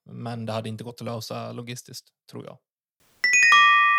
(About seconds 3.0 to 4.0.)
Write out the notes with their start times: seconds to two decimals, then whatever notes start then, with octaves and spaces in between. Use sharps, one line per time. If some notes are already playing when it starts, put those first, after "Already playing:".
3.24 B6
3.33 D#7
3.43 A#6
3.52 D6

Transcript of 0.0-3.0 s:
Men det hade inte gått att lösa logistiskt, tror jag.